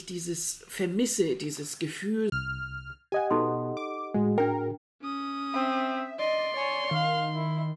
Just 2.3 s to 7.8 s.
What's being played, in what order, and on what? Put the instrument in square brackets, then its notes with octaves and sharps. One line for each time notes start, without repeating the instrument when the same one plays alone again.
[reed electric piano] C2 [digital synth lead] F6
[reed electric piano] G4 D#5 F#5 [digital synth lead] G#5
[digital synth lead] B2 [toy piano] D#4 A4 C6
[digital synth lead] D6
[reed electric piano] A2 F#4 G#4 [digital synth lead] G#3
[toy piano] D4 G5 [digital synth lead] A#4
[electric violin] C#4 D#6
[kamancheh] C4 [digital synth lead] E5
[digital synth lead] D5 [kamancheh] D#5 [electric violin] C6
[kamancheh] C#5 G#5
[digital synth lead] D#3 [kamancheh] F5
[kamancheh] E4